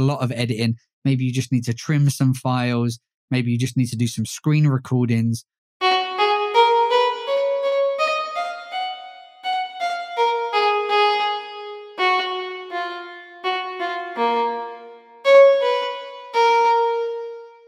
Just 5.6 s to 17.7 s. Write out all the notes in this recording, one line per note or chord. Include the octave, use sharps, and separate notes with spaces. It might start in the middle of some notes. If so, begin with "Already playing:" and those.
F#4
G#4
A#4
B4
C#5
C#5
D#5
F5
F#5
F#5
F5
A#4
G#4
G#4
F#4
F4
F#4
F4
A#3
C#5
B4
A#4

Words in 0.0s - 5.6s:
lot of editing, maybe you just need to trim some files, maybe you just need to do some screen recordings,